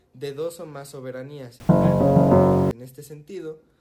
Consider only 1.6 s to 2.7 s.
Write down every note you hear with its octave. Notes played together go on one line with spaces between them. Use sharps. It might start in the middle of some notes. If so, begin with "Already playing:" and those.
F#1
F#1
C#3
F#1
F#2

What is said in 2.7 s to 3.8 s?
En este sentido,